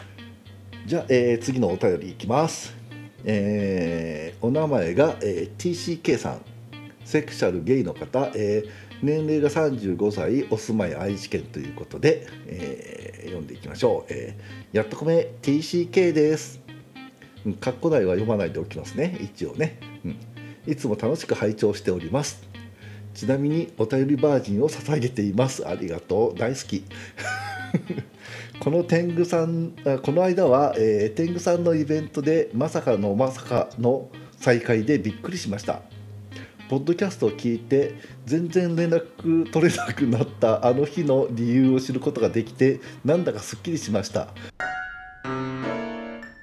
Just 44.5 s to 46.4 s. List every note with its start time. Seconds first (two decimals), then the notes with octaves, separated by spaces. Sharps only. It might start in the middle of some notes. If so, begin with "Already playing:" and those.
44.60 F#5 F6 F#6 G#6 A#6 C7
45.24 F#2 C3
45.62 A#3 D4 E4 A4 C#5
46.23 A6